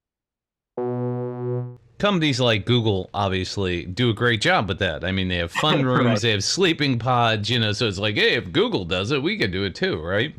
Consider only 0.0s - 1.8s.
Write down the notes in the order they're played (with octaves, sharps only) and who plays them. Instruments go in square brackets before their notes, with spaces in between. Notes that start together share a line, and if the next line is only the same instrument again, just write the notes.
[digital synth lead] B2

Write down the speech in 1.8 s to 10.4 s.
companies like Google obviously do a great job with that. I mean, they have fun rooms, right. they have sleeping pods, you know, so it's like, hey, if Google does it, we can do it too, right?